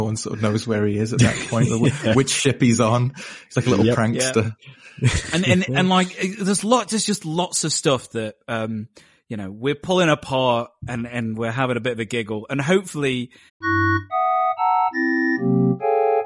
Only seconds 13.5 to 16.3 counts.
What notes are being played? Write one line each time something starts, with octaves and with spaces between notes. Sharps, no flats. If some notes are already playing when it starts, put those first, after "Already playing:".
G2 E4 C#6 F#6 A#6
E5 F#5 D#6
F#5 A5 A#5 E6
C4 E4 A6 A#6
C3 F#3 A#3 C4 G4
G#4 A4 C#5 F5 G5 G#5